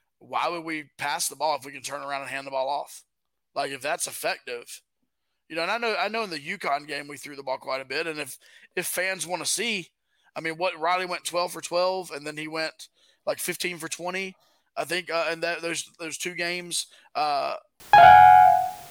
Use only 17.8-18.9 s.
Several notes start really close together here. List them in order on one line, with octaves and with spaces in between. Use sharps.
G#5 F5 F#5